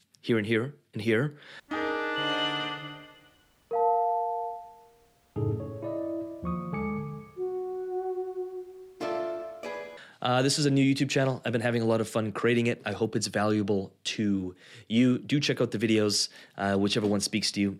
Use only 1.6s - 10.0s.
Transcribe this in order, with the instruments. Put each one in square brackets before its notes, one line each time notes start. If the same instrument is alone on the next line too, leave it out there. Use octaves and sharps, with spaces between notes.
[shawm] D4 [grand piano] D#4 G#4 A#4
[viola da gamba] D3 C5 D#5 [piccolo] F#7
[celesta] A#4 F5 A5
[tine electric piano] F#2 A2 C#3 D#4 G#4 A4
C#5
E4 D5 D#5
D#2 F3 C#6 D#6
D3 G#3 A4 G#5 D6 C#7
[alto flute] F#4
[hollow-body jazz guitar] F4 A4 D5 E5
G#4 B4 D5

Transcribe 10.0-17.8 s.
Uh, this is a new YouTube channel. I've been having a lot of fun creating it. I hope it's valuable to you. Do check out the videos, uh, whichever one speaks to you.